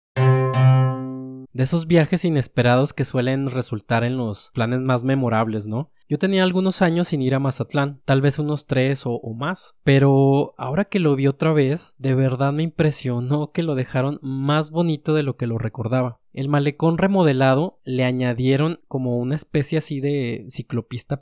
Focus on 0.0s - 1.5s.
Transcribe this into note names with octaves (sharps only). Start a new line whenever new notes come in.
C3
C3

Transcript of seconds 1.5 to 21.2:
de esos viajes inesperados que suelen resultar en los planes más memorables, ¿no? Yo tenía algunos años sin ir a Mazatlán, tal vez unos tres o, más, pero ahora que lo vi otra vez, de verdad me impresionó que lo dejaron más bonito de lo que lo recordaba. El malecón remodelado le añadieron como una especie así de ciclopista